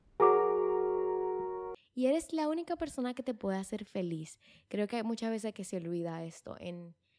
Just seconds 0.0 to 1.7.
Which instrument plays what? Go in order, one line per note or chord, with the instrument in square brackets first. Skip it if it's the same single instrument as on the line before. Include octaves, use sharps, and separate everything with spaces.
[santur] F#3 A#4 [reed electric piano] G#4 D6